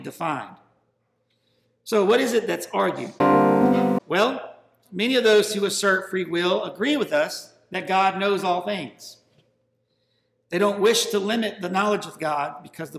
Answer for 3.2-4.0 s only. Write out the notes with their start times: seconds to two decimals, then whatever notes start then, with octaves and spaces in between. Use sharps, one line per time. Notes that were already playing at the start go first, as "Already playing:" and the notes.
Already playing: D3 G3 C4 D4 F4 A#4
3.32 A#3
3.61 B3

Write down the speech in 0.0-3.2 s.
defined. So, what is it that's argued?